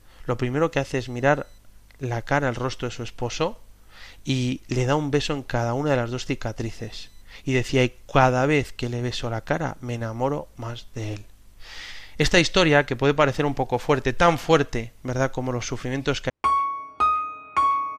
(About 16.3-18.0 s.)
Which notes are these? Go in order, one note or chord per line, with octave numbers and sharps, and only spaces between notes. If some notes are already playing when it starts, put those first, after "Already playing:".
C#6
D#6
C#6